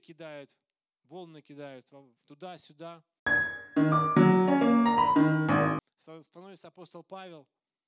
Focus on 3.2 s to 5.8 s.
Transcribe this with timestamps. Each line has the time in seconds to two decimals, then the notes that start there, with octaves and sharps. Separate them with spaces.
3.27 G#6
3.76 D#3
3.92 D6
4.16 F#3
4.48 C#4
4.61 A#3
4.86 A#5
4.98 B5
5.16 D#3
5.49 G#1